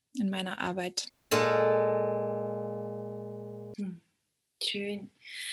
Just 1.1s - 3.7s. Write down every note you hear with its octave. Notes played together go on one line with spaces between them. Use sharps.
A#2 G#3 A4